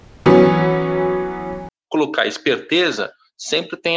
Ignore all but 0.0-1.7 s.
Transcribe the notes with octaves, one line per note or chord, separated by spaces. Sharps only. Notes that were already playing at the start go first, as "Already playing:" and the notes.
E3 F#3 B3 C#4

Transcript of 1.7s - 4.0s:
colocar esperteza, sempre tem